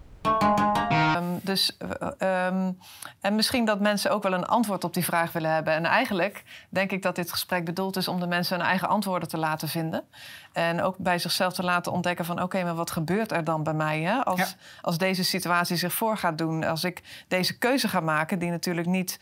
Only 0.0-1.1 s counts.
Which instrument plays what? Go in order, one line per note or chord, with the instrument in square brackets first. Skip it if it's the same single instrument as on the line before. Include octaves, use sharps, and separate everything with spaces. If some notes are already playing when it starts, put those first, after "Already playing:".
[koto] A3
G#3
G#3
A#3
[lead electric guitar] D#3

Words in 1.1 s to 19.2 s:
Um, dus, um, en misschien dat mensen ook wel een antwoord op die vraag willen hebben. En eigenlijk denk ik dat dit gesprek bedoeld is om de mensen hun eigen antwoorden te laten vinden. En ook bij zichzelf te laten ontdekken van oké, maar wat gebeurt er dan bij mij? Hè? Als, als deze situatie zich voor gaat doen, als ik deze keuze ga maken, die natuurlijk niet